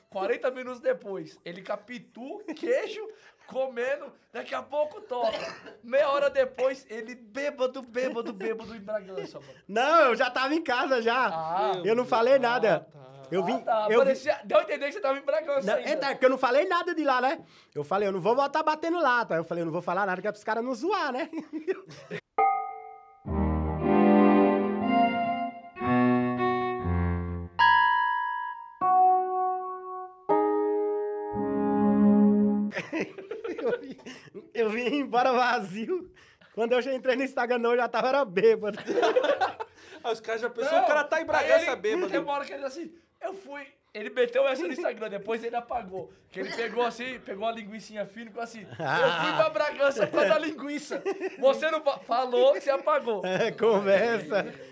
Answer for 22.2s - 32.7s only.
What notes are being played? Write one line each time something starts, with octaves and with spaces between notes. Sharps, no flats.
A4 F#5 G5
D#2 G3
G#3 B3 D4 F4 G4
A#3 C4 F5
B2 F#4
F#4
F2
A#5 B5 G#6
F#4
D#4 G#4
G#3 C#4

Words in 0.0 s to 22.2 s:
40 minutos depois, ele capitu, queijo, comendo. Daqui a pouco toca. Meia hora depois, ele bêbado, bêbado, bêbado em Bragança, mano. Não, eu já tava em casa já. Ah, eu não falei nada. Eu vim. Ah, tá. eu vim- Parecia- Deu a entender que você tava em Bragança. Não, ainda. eita, é porque eu não falei nada de lá, né? Eu falei, eu não vou voltar batendo lata. Aí eu falei, eu não vou falar nada que é pros caras não zoar, né?